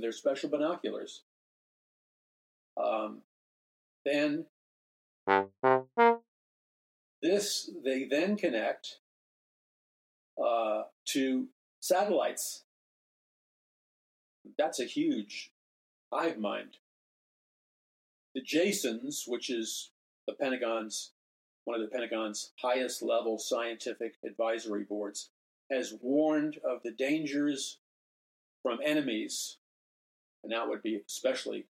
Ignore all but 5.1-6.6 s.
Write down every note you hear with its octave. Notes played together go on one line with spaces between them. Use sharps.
G2
C3
A#3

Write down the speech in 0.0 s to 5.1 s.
their special binoculars. Um, then